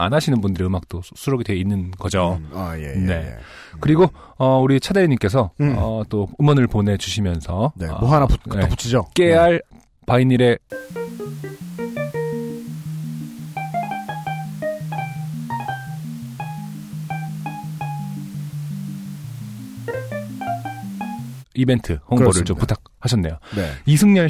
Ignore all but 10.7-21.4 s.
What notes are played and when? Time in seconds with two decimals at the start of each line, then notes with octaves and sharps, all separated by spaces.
10.72 D4 C5
10.90 F3
10.96 A#4
11.07 A#3
11.20 G#4
11.26 D3
11.43 D4 G4
11.61 F3
11.79 A#3 A#4
11.97 D3 D5
12.14 D#3 A#4
12.32 A#3
12.50 D4
12.67 D#3
12.85 D#3
13.03 A#3
13.21 D4
13.38 D#3
13.56 D#3 G5
13.74 G#3 F5
13.83 G#5
13.91 D4 G5
14.09 D#3 G#5
14.27 D#3 G5
14.45 G#3
14.62 D4 D#5
14.80 D#3
14.92 G#5
14.98 C3 G5
15.16 D#3
15.33 A#3
15.50 C3 A#5
15.60 G#5
15.68 C3 G5
15.87 D#3
16.04 A#3
16.22 C3
16.39 D#3 G#5
16.58 G#3
16.75 D4
16.93 D#3
17.10 D#3 G5
17.28 G#3
17.46 D4 G#5
17.63 D#3
17.81 D3 G#5
17.99 G3
18.17 D4
18.34 D3
18.53 D3
18.70 G3
18.88 D4
19.05 D3
19.23 A#2
19.41 G#3
19.59 C4
19.77 A#2
19.88 A#4
19.93 A#2 C5
20.12 G#3 D5
20.29 C4
20.41 G5
20.47 A#2 F5
20.65 D4 G5
20.83 G3
21.00 A#3 G#5
21.18 C3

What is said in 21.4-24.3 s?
이벤트 홍보를 그렇습니다. 좀 부탁하셨네요. 네. 네. 이승열